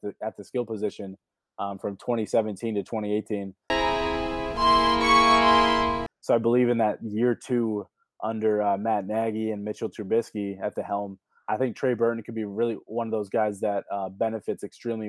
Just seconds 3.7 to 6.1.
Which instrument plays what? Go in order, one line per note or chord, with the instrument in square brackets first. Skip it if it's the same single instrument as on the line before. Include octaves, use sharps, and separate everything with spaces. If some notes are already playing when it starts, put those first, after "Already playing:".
Already playing: [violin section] C4 E4 G#4 A#5
A#3 E4 G#4 C6
C#6
C6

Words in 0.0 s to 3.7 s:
the at the skill position um, from 2017 to 2018.